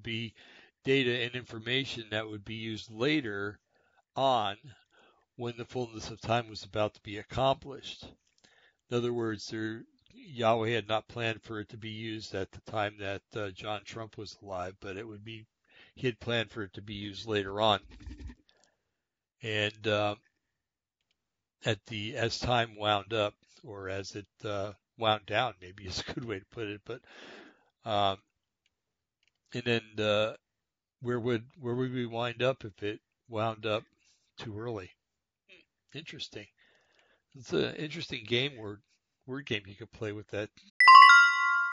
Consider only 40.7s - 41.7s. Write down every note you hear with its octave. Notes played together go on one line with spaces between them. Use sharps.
B6
C6
C#6
B6
F6